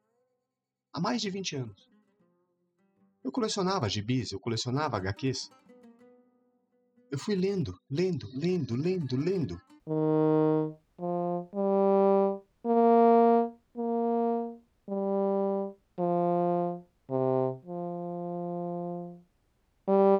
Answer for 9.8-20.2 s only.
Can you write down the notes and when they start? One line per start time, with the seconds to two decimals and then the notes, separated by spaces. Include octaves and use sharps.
9.88 D#3
11.00 F3
11.55 G3
12.66 A#3
13.78 A#3
14.89 G3
15.99 F3
17.10 C3
17.65 F3
19.88 G3